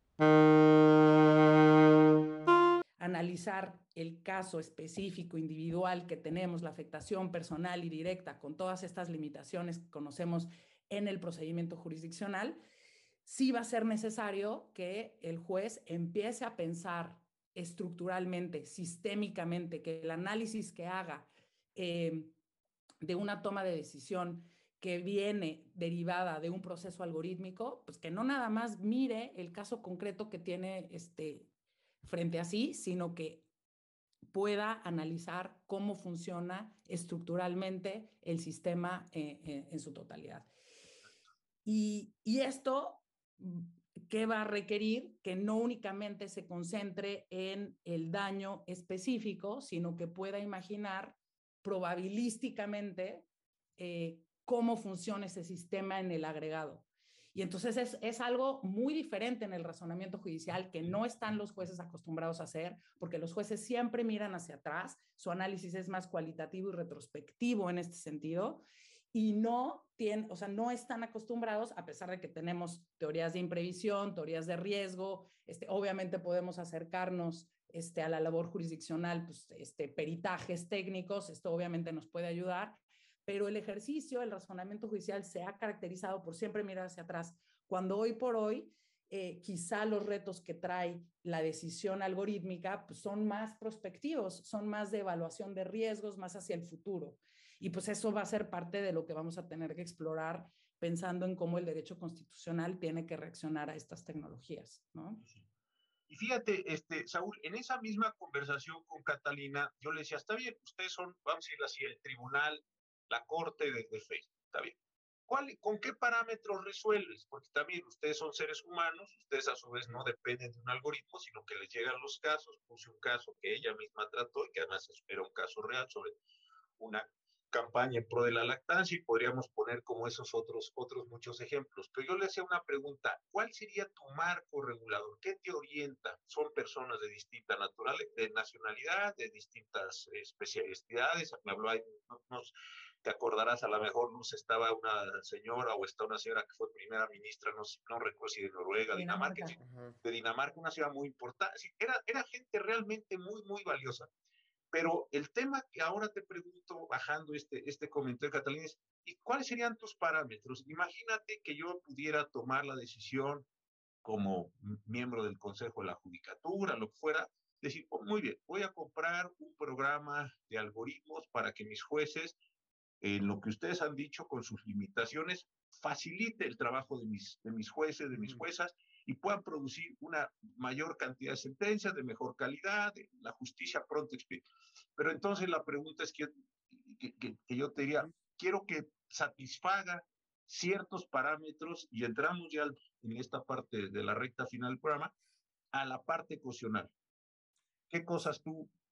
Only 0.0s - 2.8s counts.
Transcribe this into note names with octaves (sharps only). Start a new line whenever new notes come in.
D#3
F4